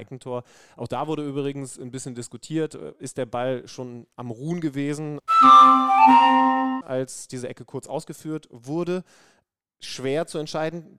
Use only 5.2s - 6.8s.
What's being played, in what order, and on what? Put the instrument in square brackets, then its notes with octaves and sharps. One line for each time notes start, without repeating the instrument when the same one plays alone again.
[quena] E6
[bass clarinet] C4 [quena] D6
[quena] G5
A5
[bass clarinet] C4 [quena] A#5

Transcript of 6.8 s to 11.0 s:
als diese Ecke kurz ausgeführt wurde schwer zu entscheiden.